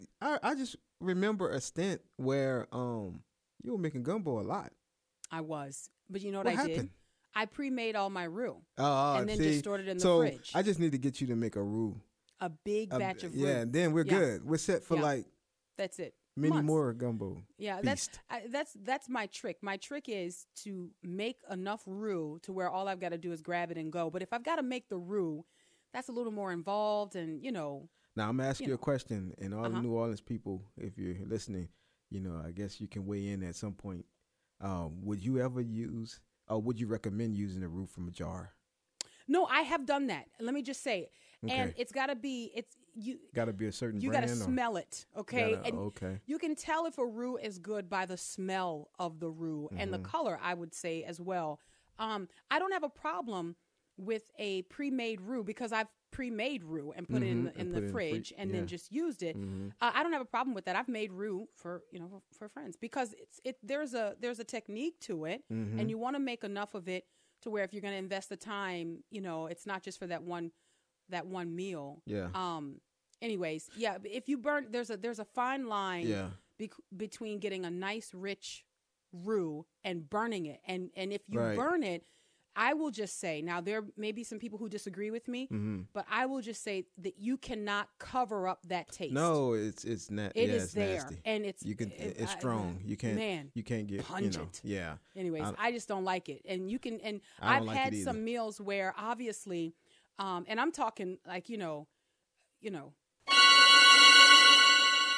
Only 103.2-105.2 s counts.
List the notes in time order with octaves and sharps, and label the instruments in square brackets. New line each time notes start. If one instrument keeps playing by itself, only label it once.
[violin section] C#6 F6 F#6 B6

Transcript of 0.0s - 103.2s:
I, I just remember a stint where um you were making gumbo a lot. I was, but you know what, What I did? happened? I pre-made all my roux, Oh, and then see? just stored it in the so fridge. I just need to get you to make a roux. a big A- batch of roux. yeah, then we're Yeah. good. We're set for Yeah. like That's it. Many Months. more gumbo. Yeah, that's. I, that's that's my trick. My trick is to make enough roux to where all I've got to do is grab it and go. But if I've got to make the roux, that's a little more involved, and you know, Now I'm gonna ask You you, a question, and all Uh-huh. the New Orleans people, if you're listening, you know, I guess you can weigh in at some point. Um, would you ever use, or would you recommend using a roux from a jar? No, I have done that. Let me just say, and it's got to be it's you. Got to be a certain You got to smell it, okay? Gotta- and okay. You can tell if a roux is good by the smell of the roux and Mm-hmm. the color. I would say as well. Um, I don't have a problem with a pre-made roux because I've pre-made roux and put it in the, in Mm-hmm. The put it in the fridge fridge, and yeah. Mm-hmm. then just used it. Uh, I don't have a problem with that. I've made roux for you know for, for friends because it's it there's a there's a technique to it Mm-hmm. and you want to make enough of it to where if you're going to invest the time, you know, it's not just for that one that one meal. Yeah. Um. Anyways, yeah. If you burn, there's a there's a fine line. Yeah. between getting a nice rich roux and burning it, and and if you Right. burn it, I will just say now there may be some people who disagree with me, Mm-hmm. but I will just say that you cannot cover up that taste. No, it's it's not. It yeah, is it's there, nasty. and it's- you can. it- it's I- strong. You can't. man, you can't get pungent. You know, yeah. Anyways, I- I, just don't like it. And you can and I I've like had some meals where obviously um and I'm talking like, you know, you know,